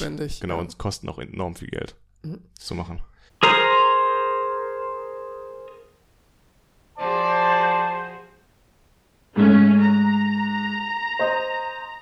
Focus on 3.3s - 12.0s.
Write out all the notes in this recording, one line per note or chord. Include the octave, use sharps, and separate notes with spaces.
G#4 A#4 C5 A#5
F3 F#4 G#4 C5 D5 A5
G#2 A3 C#4
A#5
C5 D#5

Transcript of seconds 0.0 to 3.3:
aufwendig. Genau, ja. und es kosten auch enorm viel Geld Mhm. zu machen.